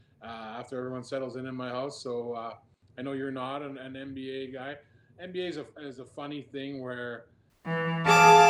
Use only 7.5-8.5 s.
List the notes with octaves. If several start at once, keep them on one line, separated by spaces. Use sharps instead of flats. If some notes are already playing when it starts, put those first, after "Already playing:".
E3
G#4 F5 A5 D6